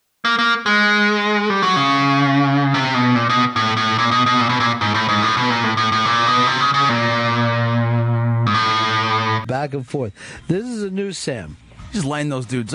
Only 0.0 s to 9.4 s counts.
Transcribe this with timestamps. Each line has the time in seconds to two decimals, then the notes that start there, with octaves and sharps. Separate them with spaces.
0.25 A#3
0.39 A#3
0.66 G#3
1.50 G3
1.63 F#3
1.76 C#3
2.74 C3
2.94 B2
3.16 A#2
3.29 B2
3.56 A2
3.77 A2
3.98 A#2
4.11 B2
4.26 B2
4.41 A#2
4.49 B2
4.60 A#2
4.81 G#2
4.94 A2
5.09 G#2
5.22 A2
5.37 B2
5.50 A#2
5.64 A2
5.77 A2
5.92 A2
6.05 A#2
6.27 B2
6.47 C3
6.61 C#3
6.74 C#3
6.89 A#2
8.46 G#2
8.54 A2